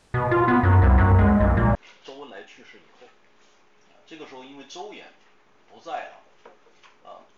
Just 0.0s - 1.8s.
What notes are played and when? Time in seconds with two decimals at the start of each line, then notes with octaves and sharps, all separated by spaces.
0.14 B2
0.31 F4
0.48 B3
0.63 F#2
0.82 C2
0.98 F#2
1.19 G#3
1.40 A#1
1.57 A#2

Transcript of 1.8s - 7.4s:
周恩来去世以后，这个时候因为周延不在了，啊，